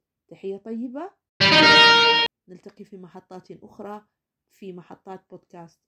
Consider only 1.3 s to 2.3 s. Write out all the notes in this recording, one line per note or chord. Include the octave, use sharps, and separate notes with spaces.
G3
D#4
A#4